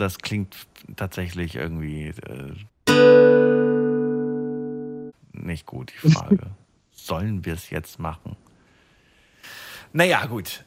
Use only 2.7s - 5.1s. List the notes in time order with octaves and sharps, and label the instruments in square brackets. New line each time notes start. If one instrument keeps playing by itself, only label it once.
[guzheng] D3 B3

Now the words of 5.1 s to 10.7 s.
nicht gut, die Frage. sollen wir es jetzt machen? Naja, gut.